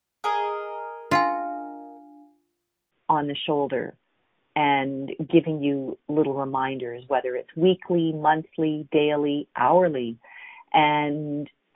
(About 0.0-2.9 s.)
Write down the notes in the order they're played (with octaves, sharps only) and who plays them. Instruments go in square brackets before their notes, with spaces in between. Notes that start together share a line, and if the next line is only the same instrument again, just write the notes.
[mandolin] G#4 A#4 D#5
[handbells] D4 F5 G#5 [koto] F4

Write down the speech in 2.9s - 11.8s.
on the shoulder and giving you little reminders, whether it's weekly, monthly, daily, hourly. And